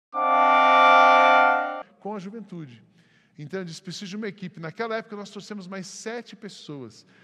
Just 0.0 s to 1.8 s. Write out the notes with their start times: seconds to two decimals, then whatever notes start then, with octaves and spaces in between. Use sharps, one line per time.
0.15 C4 D4 D#5 F5 F#5 D6